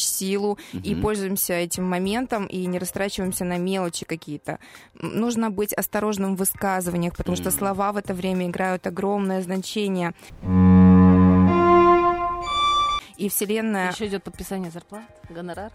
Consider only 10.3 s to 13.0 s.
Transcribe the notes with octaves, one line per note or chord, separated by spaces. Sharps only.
F#2
F4
D6